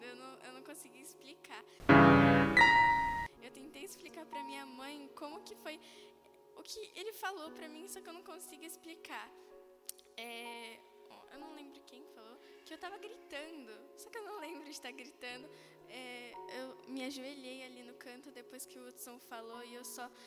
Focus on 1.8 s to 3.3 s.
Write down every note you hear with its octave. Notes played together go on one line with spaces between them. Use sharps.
G2 C#3 E3
A#5 A#6 B6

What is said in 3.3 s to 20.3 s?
Eu tentei explicar para minha mãe como que foi o que ele falou para mim, só que eu não consigo explicar. É, eu não lembro quem falou que eu estava gritando, só que eu não lembro de estar gritando. É, eu me ajoelhei ali no canto depois que o Hudson falou e eu só